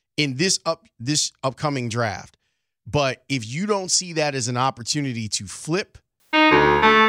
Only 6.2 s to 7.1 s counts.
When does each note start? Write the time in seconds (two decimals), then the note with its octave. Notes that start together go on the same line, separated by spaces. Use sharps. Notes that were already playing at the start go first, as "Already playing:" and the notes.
6.33 D#4
6.51 D2
6.82 A3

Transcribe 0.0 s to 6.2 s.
in this up this upcoming draft. But if you don't see that as an opportunity to flip